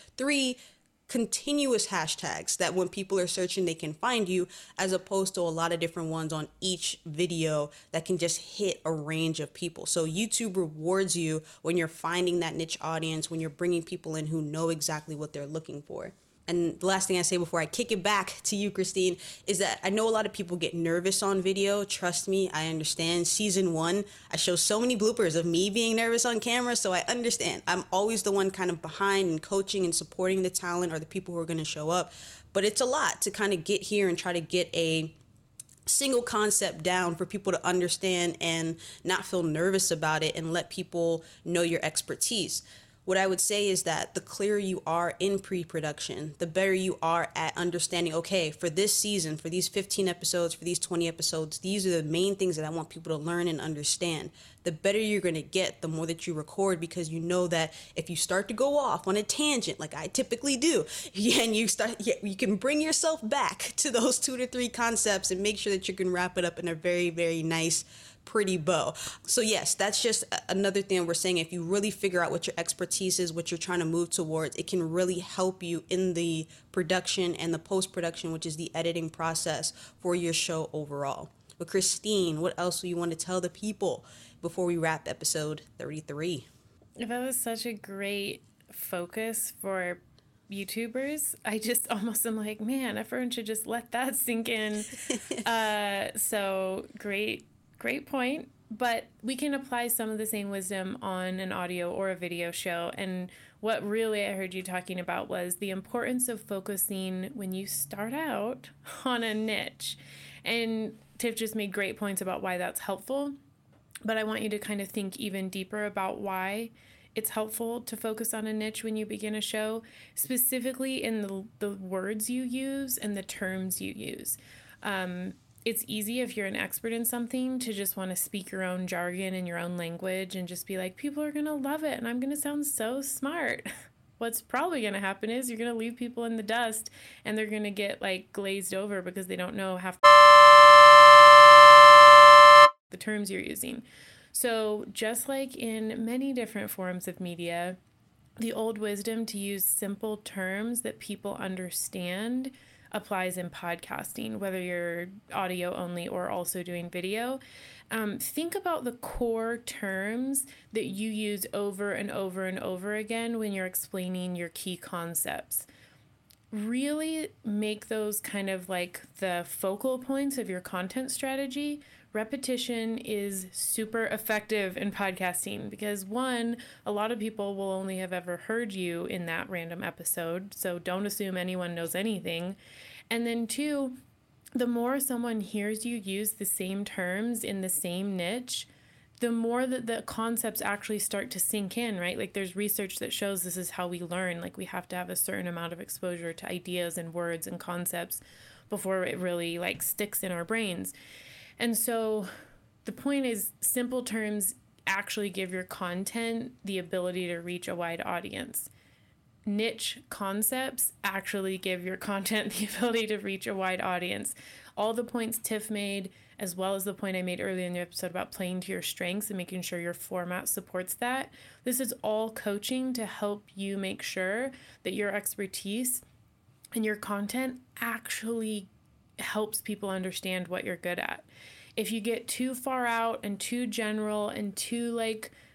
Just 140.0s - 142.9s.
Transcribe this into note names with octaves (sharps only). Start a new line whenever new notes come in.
D5 C6 E6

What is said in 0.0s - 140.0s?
Three, continuous hashtags that when people are searching, they can find you, as opposed to a lot of different ones on each video that can just hit a range of people. So YouTube rewards you when you're finding that niche audience, when you're bringing people in who know exactly what they're looking for and the last thing I say before I kick it back to you, Christine, is that I know a lot of people get nervous on video. Trust me, I understand. Season one, I show so many bloopers of me being nervous on camera, so I understand. I'm always the one kind of behind and coaching and supporting the talent or the people who are going to show up. But it's a lot to kind of get here and try to get a single concept down for people to understand and not feel nervous about it and let people know your expertise what I would say is that the clearer you are in pre production, the better you are at understanding okay, for this season, for these 15 episodes, for these 20 episodes, these are the main things that I want people to learn and understand. The better you're going to get, the more that you record, because you know that if you start to go off on a tangent, like I typically do, and you start, you can bring yourself back to those two to three concepts and make sure that you can wrap it up in a very, very nice pretty bow. So yes, that's just another thing we're saying. If you really figure out what your expertise is, what you're trying to move towards, it can really help you in the production and the post production, which is the editing process for your show overall. But Christine, what else do you want to tell the people before we wrap episode 33? That was such a great focus for YouTubers. I just almost am like, man, everyone should just let that sink in. uh, so great, great point. But we can apply some of the same wisdom on an audio or a video show. And what really I heard you talking about was the importance of focusing when you start out on a niche. And Tiff just made great points about why that's helpful. But I want you to kind of think even deeper about why it's helpful to focus on a niche when you begin a show, specifically in the, the words you use and the terms you use. Um, it's easy if you're an expert in something to just want to speak your own jargon in your own language and just be like, people are going to love it and I'm going to sound so smart. What's probably going to happen is you're going to leave people in the dust and they're going to get like glazed over because they don't know half